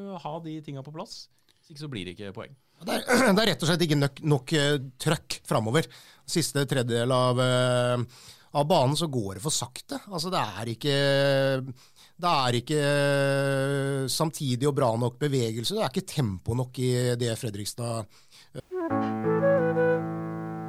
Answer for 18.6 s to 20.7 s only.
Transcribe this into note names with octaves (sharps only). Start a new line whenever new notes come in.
F#4
E4
A2 C#4
E3 A4
C#5
E3 B4
B4